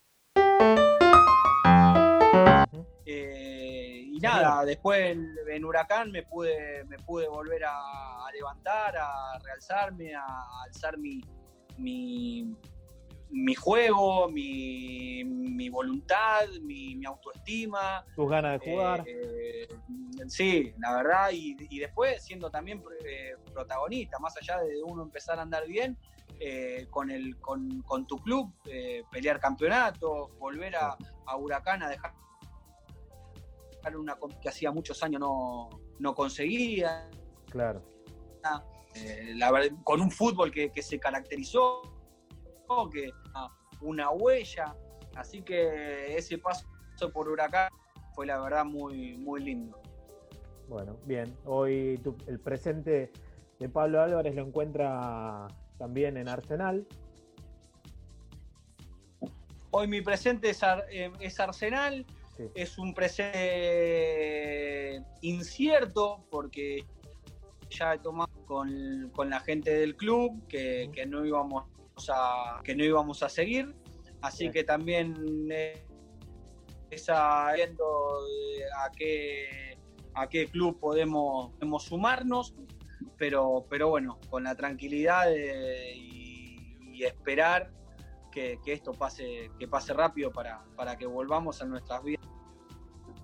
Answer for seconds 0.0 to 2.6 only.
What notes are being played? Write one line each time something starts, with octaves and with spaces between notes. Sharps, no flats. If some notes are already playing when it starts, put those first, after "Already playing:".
G4
A3
D5
F4
D#6
C6
C#6
F2
E4
A4
F#3
C#2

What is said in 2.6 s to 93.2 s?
Eh, y nada, después en Huracán me pude, me pude volver a, levantar, a realzarme, a alzar mi, mi, mi juego, mi, mi voluntad, mi, autoestima. Tus ganas de jugar. Eh, sí, la verdad, y, después siendo también eh, protagonista, más allá de uno empezar a andar bien, eh, con, el, con, con tu club, pelear campeonatos, volver a, a, Huracán a dejar una que hacía muchos años no, no conseguía. Claro. la verdad, con un fútbol que, que se caracterizó que una huella. Así que ese paso por Huracán fue la verdad muy, muy lindo. Bueno, bien. Hoy el presente de Pablo Álvarez lo encuentra también en Arsenal. Hoy mi presente es, eh, Arsenal. Es un presente incierto porque ya he tomado con, la gente del club que, que no íbamos que no íbamos a seguir. Así que también eh, esa viendo a qué, a qué club podemos, podemos sumarnos, pero, pero bueno, con la tranquilidad y, esperar que, esto pase, que pase rápido para, para que volvamos a nuestras vidas.